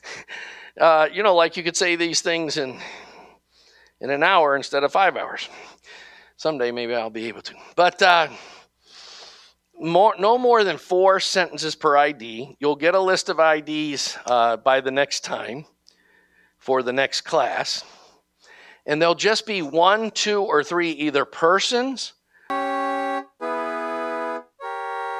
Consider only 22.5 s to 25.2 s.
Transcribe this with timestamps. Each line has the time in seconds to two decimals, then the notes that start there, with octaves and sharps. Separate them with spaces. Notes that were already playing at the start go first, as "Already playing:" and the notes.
Already playing: C#4 G4 C#5
23.41 B3 E4 G#4 B4
24.60 G4 A#4 C#5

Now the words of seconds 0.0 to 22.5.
uh, you know, like you could say these things in, in an hour instead of five hours. Someday maybe I'll be able to. But uh, more, no more than four sentences per ID. You'll get a list of IDs uh, by the next time for the next class. And there'll just be one, two, or three either persons